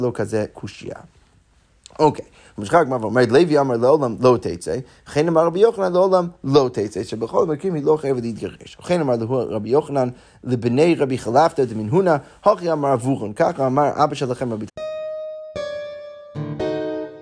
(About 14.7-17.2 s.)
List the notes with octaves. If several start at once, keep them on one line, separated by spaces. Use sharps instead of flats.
D#5
C#5 D5
A2 D3 D#3
D#4 F#4 A4 C5 D#5